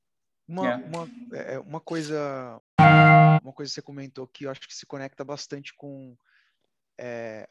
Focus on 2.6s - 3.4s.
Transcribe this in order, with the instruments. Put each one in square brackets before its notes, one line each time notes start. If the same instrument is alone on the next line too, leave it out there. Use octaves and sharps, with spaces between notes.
[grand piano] D#3 [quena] F5 G5